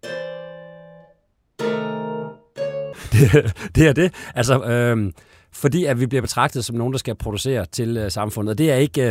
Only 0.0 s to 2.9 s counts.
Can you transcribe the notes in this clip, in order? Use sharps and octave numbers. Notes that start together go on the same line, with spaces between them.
E3 C5 D5
C3 D#3 A3 A#4 G#5 A#5
D2 C#5